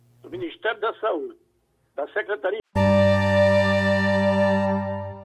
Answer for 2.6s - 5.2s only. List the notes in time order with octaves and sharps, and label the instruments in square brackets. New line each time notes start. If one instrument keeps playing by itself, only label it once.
[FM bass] G2 [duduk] G3 [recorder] D5 [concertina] A5 A#5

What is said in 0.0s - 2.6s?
do Ministério da Saúde, da Secretaria